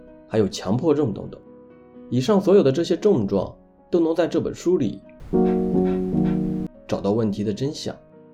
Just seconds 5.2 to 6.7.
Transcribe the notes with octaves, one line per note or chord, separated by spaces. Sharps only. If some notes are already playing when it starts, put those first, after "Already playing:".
F#3 A#3 D#4 F#4
F#3 C#4 F#4
D#3 F#3 A#3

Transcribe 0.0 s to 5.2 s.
还有强迫症等等。以上所有的这些症状都能在这本书里